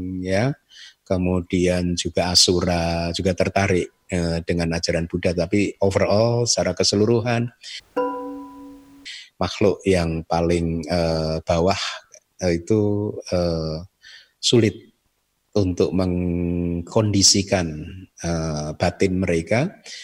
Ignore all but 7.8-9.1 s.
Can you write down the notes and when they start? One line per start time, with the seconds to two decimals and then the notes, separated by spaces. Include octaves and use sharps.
7.96 C#4 B4 B5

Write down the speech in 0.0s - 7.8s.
ya kemudian juga asura juga tertarik uh, dengan ajaran Buddha tapi overall secara keseluruhan